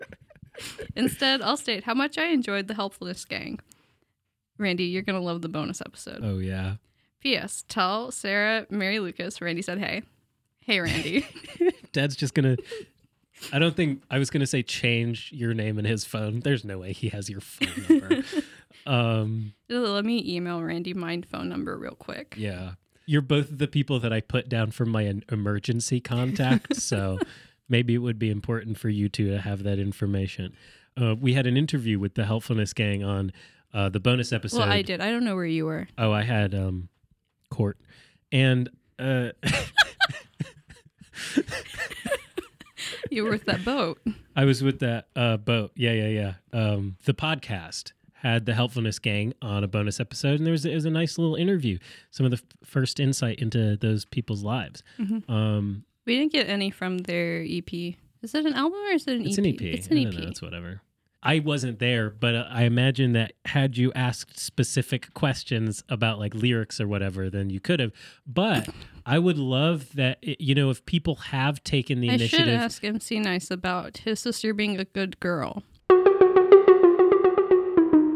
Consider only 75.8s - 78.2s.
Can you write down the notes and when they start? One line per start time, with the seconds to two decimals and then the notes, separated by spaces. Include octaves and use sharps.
75.90 F#4
76.06 G4
76.21 F#4
76.36 F#4
76.52 G4
76.68 F#4
76.83 F4
76.99 F#4
77.12 G4
77.24 F#4
77.38 G4
77.51 F#4
77.77 E4
77.93 D#4